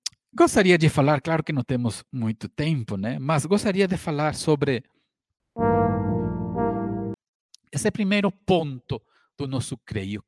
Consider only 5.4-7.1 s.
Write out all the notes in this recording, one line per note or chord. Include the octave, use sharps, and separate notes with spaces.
A1 G2 D#3 A3 A#3
A#1 A#2 F3 A3 D4
A2 G3 A#3 D4 G4